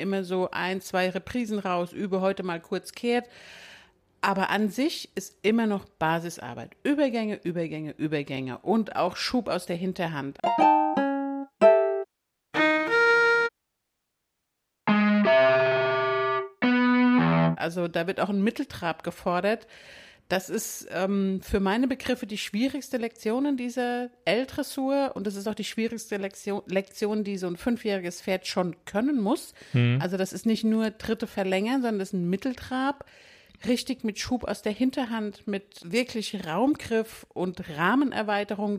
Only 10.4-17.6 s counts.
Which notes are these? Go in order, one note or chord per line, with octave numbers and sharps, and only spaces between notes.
F5 A#5
D#4 G5 A5
C#4
G4 A4 E5
D#4
A#4
G#3
G4 E5
B3
E2